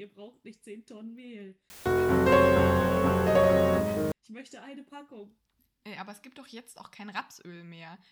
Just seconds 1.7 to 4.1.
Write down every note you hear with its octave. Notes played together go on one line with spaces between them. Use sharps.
F1 F#4
F2 C3 F#3
C5
F1 C#5
F2 C3 F#3
F1
F2 C3 F#3
F1 D#5
C#5
D#5
F2 C3 F#3
G#2
D#3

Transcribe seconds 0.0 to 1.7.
Ihr braucht nicht 10 Tonnen Mehl.